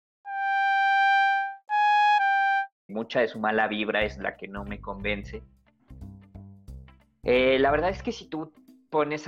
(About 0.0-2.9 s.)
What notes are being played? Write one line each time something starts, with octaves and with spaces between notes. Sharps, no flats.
G5
G#5
G5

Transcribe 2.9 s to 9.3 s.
mucha de su mala vibra es la que no me convence. Eh, la verdad es que si tú pones